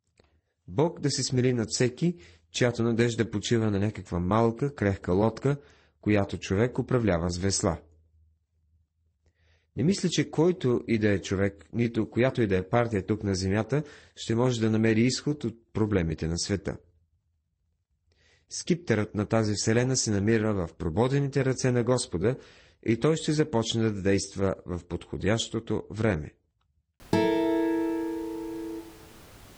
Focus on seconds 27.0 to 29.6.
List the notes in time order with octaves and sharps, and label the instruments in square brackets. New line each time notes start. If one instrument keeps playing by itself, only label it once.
[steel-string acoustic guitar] E4 A4 A#4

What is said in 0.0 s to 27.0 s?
Бог да се смели над всеки, чиято надежда почива на някаква малка, крехка лодка, която човек управлява с весла. Не мисля, че който и да е човек, нито която и да е партия тук на земята, ще може да намери изход от проблемите на света. Скиптерът на тази вселена се намира в прободените ръце на Господа и той ще започне да действа в подходящото време.